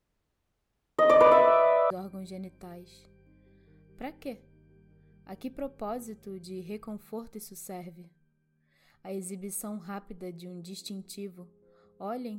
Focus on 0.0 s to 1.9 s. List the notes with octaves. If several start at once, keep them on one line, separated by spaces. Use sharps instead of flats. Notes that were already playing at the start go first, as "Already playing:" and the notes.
D#5
D5
B4
E5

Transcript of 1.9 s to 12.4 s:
órgãos genitais. Para quê? A que propósito de reconforto isso serve? A exibição rápida de um distintivo. Olhem